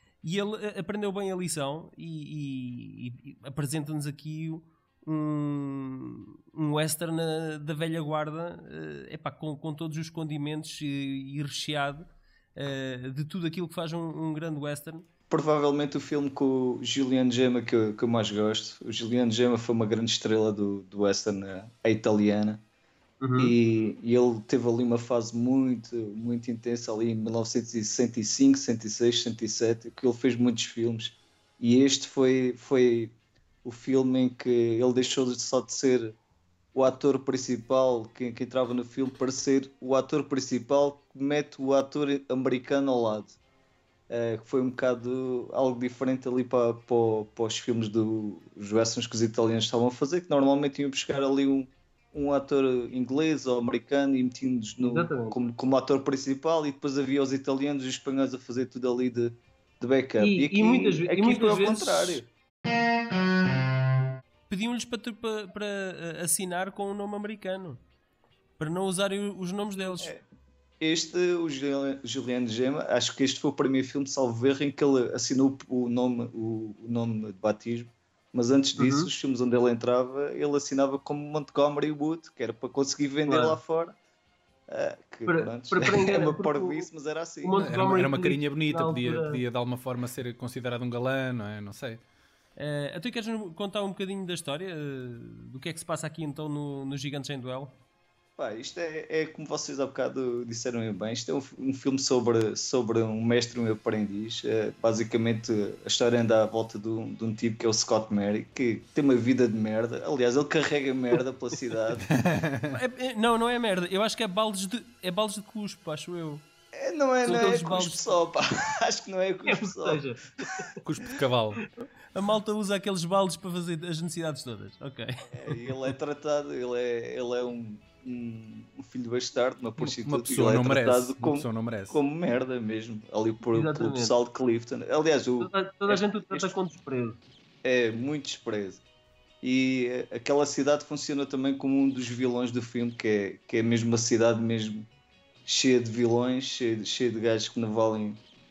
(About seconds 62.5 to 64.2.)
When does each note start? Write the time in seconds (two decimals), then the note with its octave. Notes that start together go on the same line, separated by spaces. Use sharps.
62.66 A#3
63.12 F#3
63.46 C3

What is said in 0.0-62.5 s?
e ele eh, aprendeu bem a lição e, e- e apresenta-nos aqui um, um western eh, da velha guarda eh, epá, com, com todos os condimentos e, e recheado eh, de tudo aquilo que faz um, um grande western. Provavelmente o filme com o Juliano Gemma que eu, que eu mais gosto. O Juliano Gemma foi uma grande estrela do, do western eh, a italiana. E, e ele teve ali uma fase muito, muito intensa ali em 1965, 66, 67, que ele fez muitos filmes. E este foi, foi o filme em que ele deixou de- só de ser o ator principal que, que entrava no filme para ser o ator principal que mete o ator americano ao lado. Eh, que foi um bocado algo diferente ali para, para, para os filmes dos westerns que os italianos estavam a fazer, que normalmente iam buscar ali um, um ator inglês ou americano e metiam-nos como, como ator principal e depois havia os italianos e os espanhóis a fazer tudo ali de, de backup. E- e aqui, muitas ve- e aqui muitas foi ao vezes- contrário.